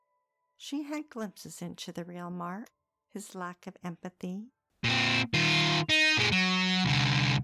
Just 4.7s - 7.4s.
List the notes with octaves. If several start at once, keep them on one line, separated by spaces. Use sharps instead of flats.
A#2 C4
D#3 F4
D#4
A#2 G#3
F#3
C2 D3